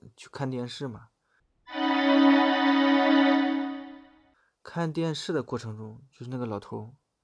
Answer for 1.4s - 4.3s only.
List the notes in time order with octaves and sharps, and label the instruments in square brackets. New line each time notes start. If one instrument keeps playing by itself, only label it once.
[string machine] C#4 D#4 D#5 F#5 B5 A6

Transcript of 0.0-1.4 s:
去看电视嘛，